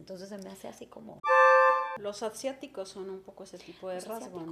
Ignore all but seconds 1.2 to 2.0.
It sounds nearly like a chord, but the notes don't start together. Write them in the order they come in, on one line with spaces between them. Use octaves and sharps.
D6 A5 C5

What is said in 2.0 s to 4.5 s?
Los asiáticos son un poco ese tipo de Los rasgo, ¿no?